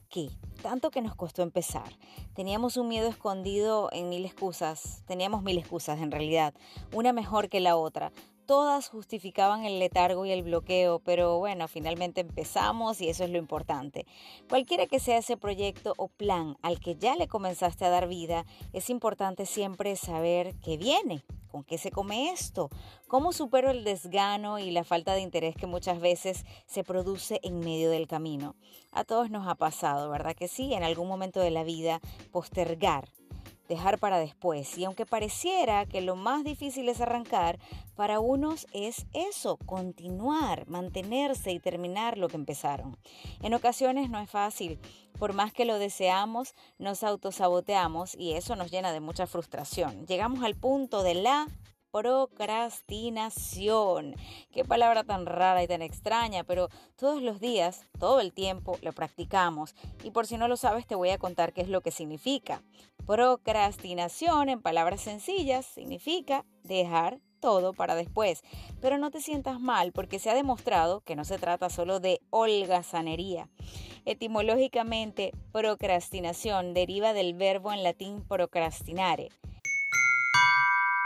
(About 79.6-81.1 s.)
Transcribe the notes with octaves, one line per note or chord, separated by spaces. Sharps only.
C#7
F6 C7 C#7
B5 D6 G6 C#7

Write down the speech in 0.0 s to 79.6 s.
qué? Tanto que nos costó empezar. Teníamos un miedo escondido en mil excusas. Teníamos mil excusas en realidad. Una mejor que la otra todas justificaban el letargo y el bloqueo, pero bueno, finalmente empezamos y eso es lo importante. Cualquiera que sea ese proyecto o plan al que ya le comenzaste a dar vida, es importante siempre saber qué viene, ¿Con qué se come esto? ¿Cómo supero el desgano y la falta de interés que muchas veces se produce en medio del camino? A todos nos ha pasado, ¿verdad que sí? En algún momento de la vida, postergar dejar para después. Y aunque pareciera que lo más difícil es arrancar, para unos es eso, continuar, mantenerse y terminar lo que empezaron. En ocasiones no es fácil. Por más que lo deseamos, nos autosaboteamos y eso nos llena de mucha frustración. Llegamos al punto de la procrastinación. Qué palabra tan rara y tan extraña, pero todos los días, todo el tiempo, lo practicamos. Y por si no lo sabes, te voy a contar qué es lo que significa. Procrastinación, en palabras sencillas, significa dejar todo para después. Pero no te sientas mal porque se ha demostrado que no se trata solo de holgazanería. Etimológicamente, procrastinación deriva del verbo en latín procrastinare,